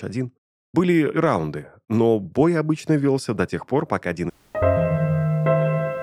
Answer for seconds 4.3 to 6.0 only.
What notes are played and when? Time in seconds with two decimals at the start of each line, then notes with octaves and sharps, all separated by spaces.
4.55 D#5
4.62 F#2 C5 E5
4.77 E3
4.90 D#3
5.46 C5 E5